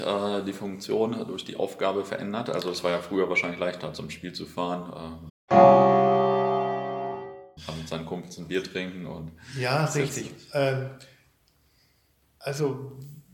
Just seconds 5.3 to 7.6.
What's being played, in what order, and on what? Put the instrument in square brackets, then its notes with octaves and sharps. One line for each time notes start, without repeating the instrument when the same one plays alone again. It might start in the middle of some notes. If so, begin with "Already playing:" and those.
[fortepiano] C2 G#3 F4 [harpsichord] C#3 [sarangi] G4 [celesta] C#5 F#5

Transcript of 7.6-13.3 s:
äh, mit seinen Kumpels ein Bier trinken und Ja, richtig. Ähm, also,